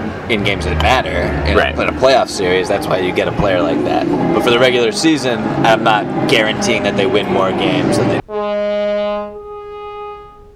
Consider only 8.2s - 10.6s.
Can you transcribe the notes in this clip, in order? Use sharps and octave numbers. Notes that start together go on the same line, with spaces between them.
G#3
G#4